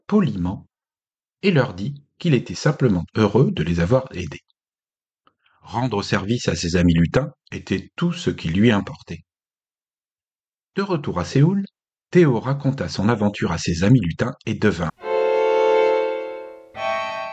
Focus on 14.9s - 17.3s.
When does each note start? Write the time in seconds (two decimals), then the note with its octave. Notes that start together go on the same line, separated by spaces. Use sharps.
15.03 E4 F#4 A4 C5 C#5 F5
16.76 D#5 E5 G5 A5 C#6 D#6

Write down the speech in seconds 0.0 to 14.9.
poliment et leur dit qu'il était simplement heureux de les avoir aidés. Rendre service à ses amis lutins était tout ce qui lui importait. De retour à Séoul, Théo raconta son aventure à ses amis lutins et devint